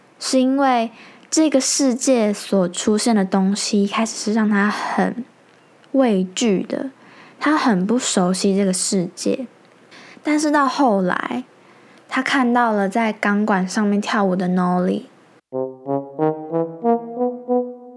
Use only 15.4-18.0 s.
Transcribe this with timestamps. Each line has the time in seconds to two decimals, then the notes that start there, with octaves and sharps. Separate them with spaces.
15.54 C3
15.87 C#3
16.19 D#3
16.51 E3
16.84 A#3
17.17 B3
17.48 B3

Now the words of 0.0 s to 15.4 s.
是因为这个世界所出现的东西一开始是让他很畏惧的，他很不熟悉这个世界，但是到后来。他看到了在钢管上面跳舞的 Nolly，